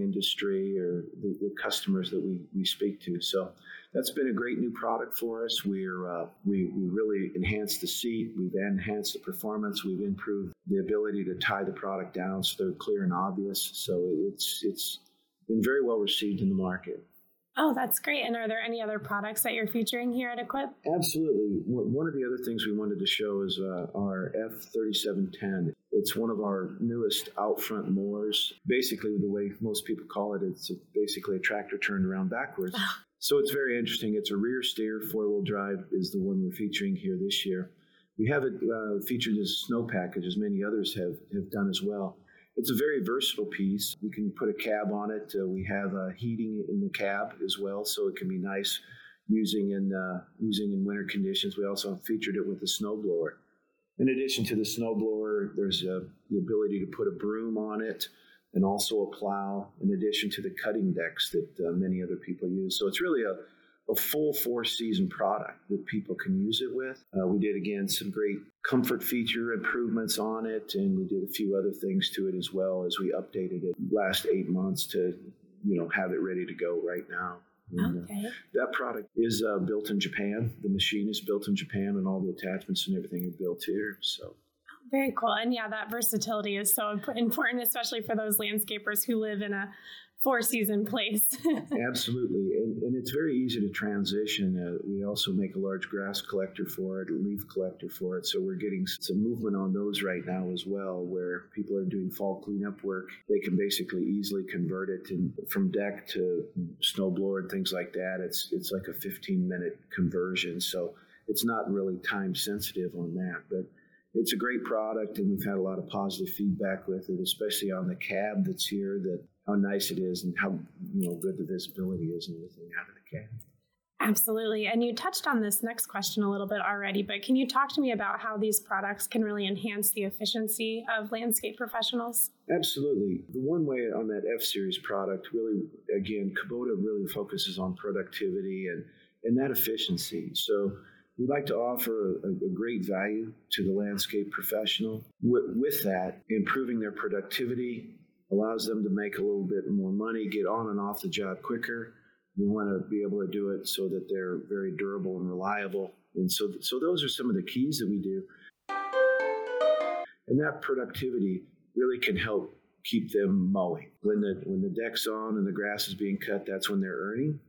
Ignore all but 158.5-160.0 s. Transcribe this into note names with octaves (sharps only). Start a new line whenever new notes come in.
G4
C5
A4
B4
D#5
F4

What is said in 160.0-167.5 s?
And that productivity really can help keep them mowing. When the when the deck's on and the grass is being cut, that's when they're earning.